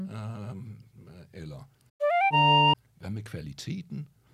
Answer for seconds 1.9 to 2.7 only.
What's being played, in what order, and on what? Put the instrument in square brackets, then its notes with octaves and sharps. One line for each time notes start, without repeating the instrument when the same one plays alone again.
[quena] D5
F5
G5
[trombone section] D3 [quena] A#5